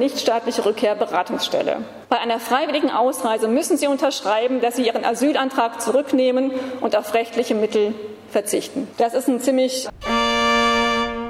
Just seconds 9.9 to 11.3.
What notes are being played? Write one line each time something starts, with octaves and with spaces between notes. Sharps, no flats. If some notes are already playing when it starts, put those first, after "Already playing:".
A#3 D5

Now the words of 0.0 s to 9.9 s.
nichtstaatliche Rückkehrberatungsstelle. Bei einer freiwilligen Ausreise müssen Sie unterschreiben, dass Sie Ihren Asylantrag zurücknehmen und auf rechtliche Mittel verzichten. Das ist ein ziemlich